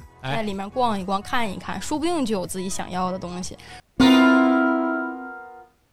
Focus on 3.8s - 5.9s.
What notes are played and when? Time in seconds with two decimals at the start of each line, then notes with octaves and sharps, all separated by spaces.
4.00 B3 C4 E4 F4 A#4